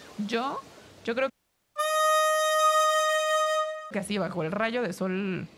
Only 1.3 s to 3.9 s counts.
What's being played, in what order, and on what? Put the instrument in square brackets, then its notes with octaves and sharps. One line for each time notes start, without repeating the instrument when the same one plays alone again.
[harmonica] D#5 D#6